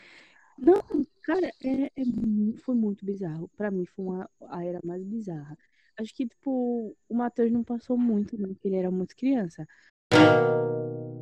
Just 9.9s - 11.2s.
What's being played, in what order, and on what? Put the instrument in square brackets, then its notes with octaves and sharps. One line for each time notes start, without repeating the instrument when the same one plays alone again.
[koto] B2 D#3 A#3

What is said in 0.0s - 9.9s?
Não, cara, é, é, foi muito bizarro. Pra mim foi uma, a era mais bizarra. Acho que, tipo, o Matheus não passou muito, né? Porque ele era muito criança.